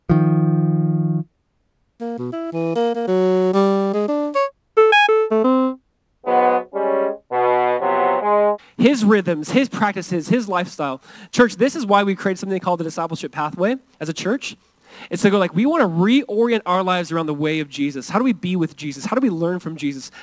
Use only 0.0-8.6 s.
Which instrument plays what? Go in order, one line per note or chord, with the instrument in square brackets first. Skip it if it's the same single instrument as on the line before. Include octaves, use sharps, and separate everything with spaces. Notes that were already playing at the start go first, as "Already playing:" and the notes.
[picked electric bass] D#3 F3
[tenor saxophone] A#3
B2
E4
E3
A#3
A#3
F#3
G3
G#3
D4
C#5
[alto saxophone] A4
G#5
A4
A3
C4
[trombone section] G#2 F#3 G#3 B3
G3 G#3 C#4
B2
C3 F3 F#3 B3 C4
G#3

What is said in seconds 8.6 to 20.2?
his rhythms, his practices, his lifestyle. Church, this is why we created something called the discipleship pathway as a church. It's to go like, we want to reorient our lives around the way of Jesus. How do we be with Jesus? How do we learn from Jesus?